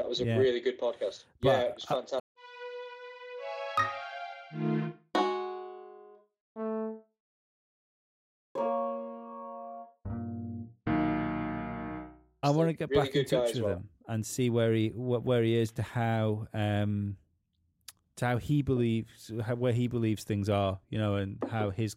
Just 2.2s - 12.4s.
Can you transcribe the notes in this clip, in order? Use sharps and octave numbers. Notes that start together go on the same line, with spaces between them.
B4
C#5 E5 G#5
F5 G5 D#6 A#6
D#3 A3 F4
G#3 F#4
A3
A#3 C#5
G2 A#2
B1 A#2 D#3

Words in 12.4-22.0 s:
I, want to get really back in touch with well. him and see where he wh- where he is to how um to how he believes how, where he believes things are, you know, and how his